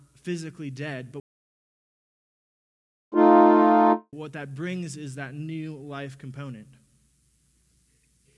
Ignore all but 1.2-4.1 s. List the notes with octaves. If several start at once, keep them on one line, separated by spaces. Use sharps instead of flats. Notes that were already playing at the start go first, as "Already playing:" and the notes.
A3 D#4 F4